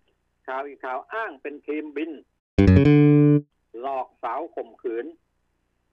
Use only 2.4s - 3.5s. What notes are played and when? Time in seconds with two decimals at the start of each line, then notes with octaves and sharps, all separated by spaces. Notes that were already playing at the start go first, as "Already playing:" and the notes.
2.59 G2
2.67 F#2
2.76 C#3
2.85 D3